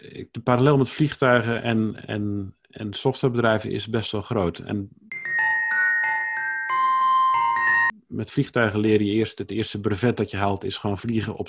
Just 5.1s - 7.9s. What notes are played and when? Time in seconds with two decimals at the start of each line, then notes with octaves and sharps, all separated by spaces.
5.12 C7
5.25 A#6
5.39 A5 A6
5.71 F#6 A#6
6.04 A5 C7
6.37 G6
6.69 C6 C7
7.01 C6
7.34 A#5 C7
7.56 A#6
7.67 A#5 A6